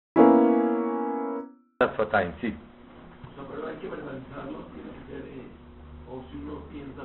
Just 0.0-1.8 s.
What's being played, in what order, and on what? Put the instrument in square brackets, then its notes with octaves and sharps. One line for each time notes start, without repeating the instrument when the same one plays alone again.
[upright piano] A#3 B3 C#4 E4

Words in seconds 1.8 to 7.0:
asfataim, sí. No, pero hay que verbalizarlo, tiene que ser, eh, o si uno piensa